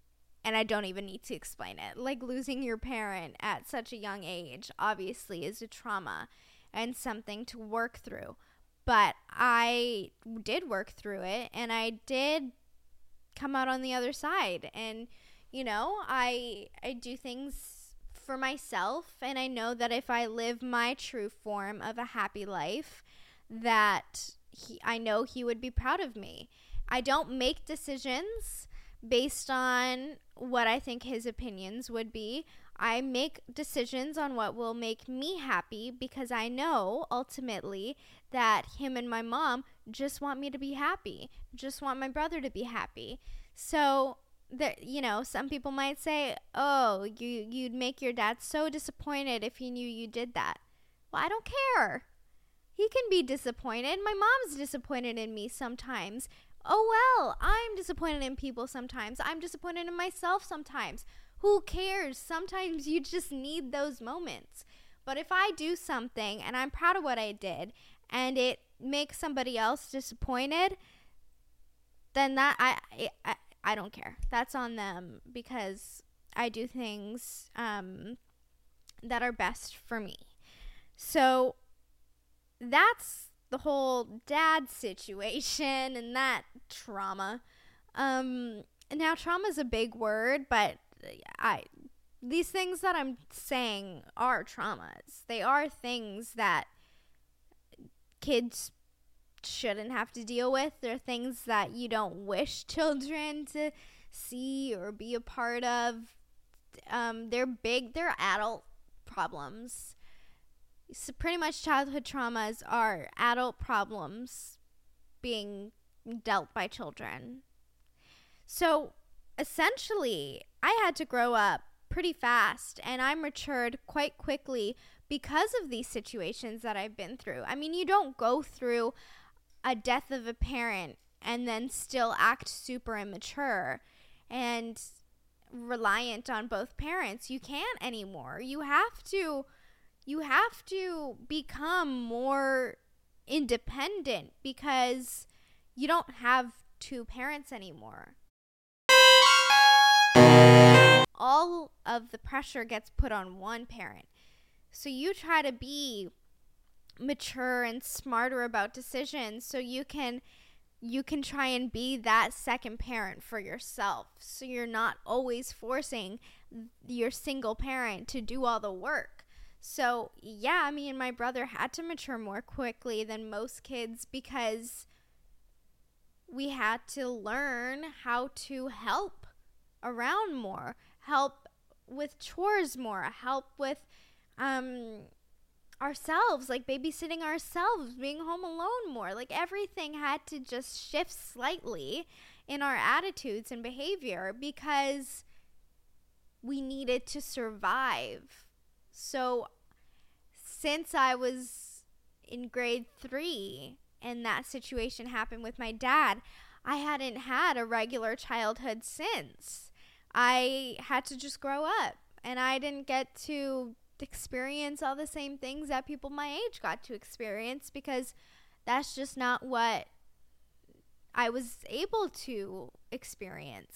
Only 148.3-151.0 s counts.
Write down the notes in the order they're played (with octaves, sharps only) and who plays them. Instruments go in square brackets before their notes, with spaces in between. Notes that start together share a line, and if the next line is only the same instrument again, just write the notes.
[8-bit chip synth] C5 B5 B6
C#6 F6
G#5
B2 D#3
C5